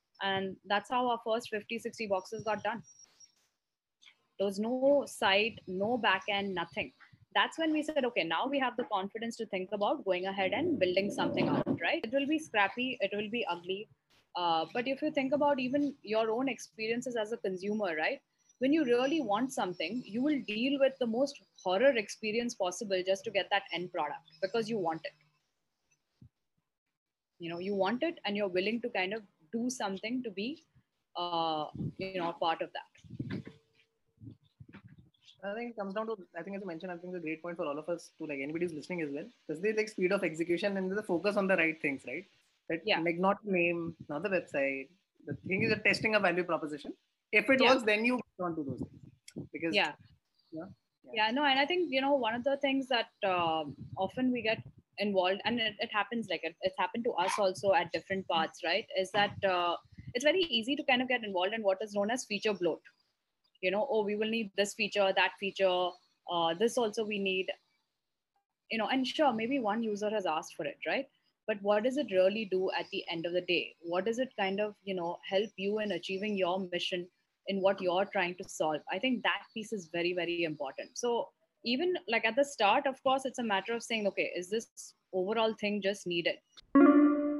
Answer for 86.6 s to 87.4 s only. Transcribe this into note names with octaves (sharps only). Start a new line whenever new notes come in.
C#4
F4
D4